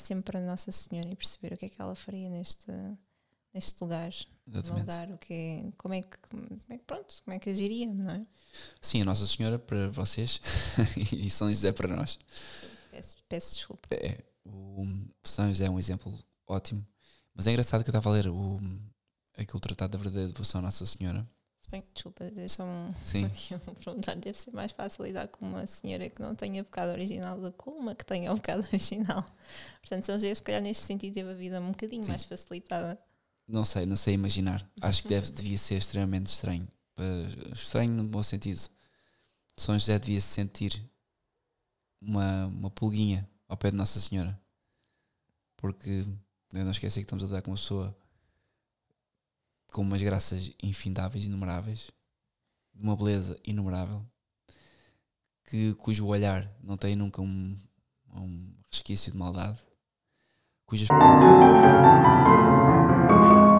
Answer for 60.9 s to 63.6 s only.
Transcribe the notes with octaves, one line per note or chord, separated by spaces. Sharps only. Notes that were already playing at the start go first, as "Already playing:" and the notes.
Already playing: F2 D3 F#3 A#3 A#5 C6
F2 A5
F#3 G#5
A3 G5
C#3 G5
E2 A5
F3 B5
A3 C6
C#3
E2
F3
G#3 C#6
G#3 C#6